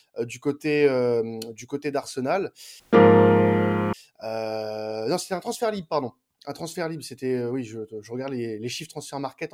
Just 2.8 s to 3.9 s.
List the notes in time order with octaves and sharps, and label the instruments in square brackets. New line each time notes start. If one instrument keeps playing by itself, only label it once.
[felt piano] G#2 F3 A#3 A#4